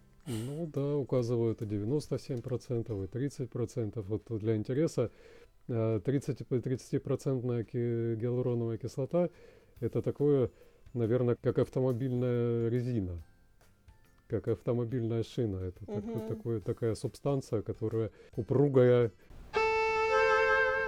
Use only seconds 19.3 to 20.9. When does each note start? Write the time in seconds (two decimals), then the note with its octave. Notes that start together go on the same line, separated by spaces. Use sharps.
19.54 A4
20.10 C5